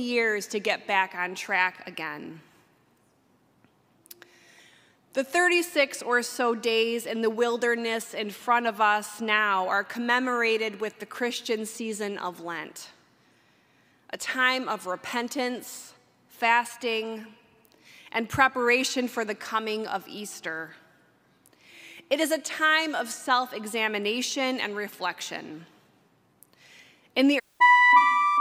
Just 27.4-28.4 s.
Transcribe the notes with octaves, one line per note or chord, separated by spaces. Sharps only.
B5
D6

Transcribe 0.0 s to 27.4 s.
years to get back on track again. The 36 or so days in the wilderness in front of us now are commemorated with the Christian season of Lent, a time of repentance, fasting, and preparation for the coming of Easter. It is a time of self examination and reflection. In the